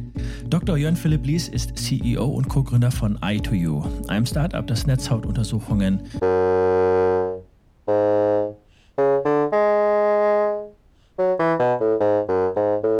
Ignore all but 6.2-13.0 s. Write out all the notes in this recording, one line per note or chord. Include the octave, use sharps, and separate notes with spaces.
F#2
G#2
C#3
D3
G#3
F#3
E3
B2
A2
G#2
F#2
G#2
A2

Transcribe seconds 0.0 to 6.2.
Dr. Jörn Philipp Lies ist CEO und Co-Gründer von i2U, einem Startup, das Netzhautuntersuchungen